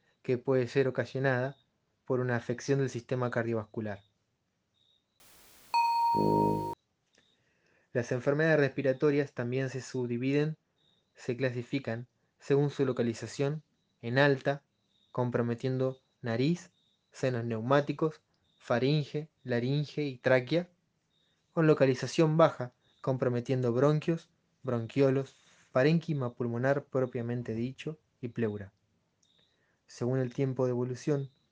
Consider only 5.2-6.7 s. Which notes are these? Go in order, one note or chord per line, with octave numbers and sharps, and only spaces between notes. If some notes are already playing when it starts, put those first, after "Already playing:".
A#5
G#1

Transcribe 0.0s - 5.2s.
que puede ser ocasionada por una afección del sistema cardiovascular.